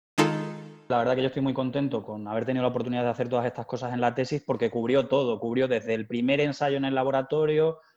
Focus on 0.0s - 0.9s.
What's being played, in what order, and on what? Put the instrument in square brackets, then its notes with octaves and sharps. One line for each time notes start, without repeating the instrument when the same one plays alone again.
[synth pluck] D#3 G#3 D#4 F4 A4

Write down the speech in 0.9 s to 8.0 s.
La verdad que yo estoy muy contento con haber tenido la oportunidad de hacer todas estas cosas en la tesis porque cubrió todo, cubrió desde el primer ensayo en el laboratorio,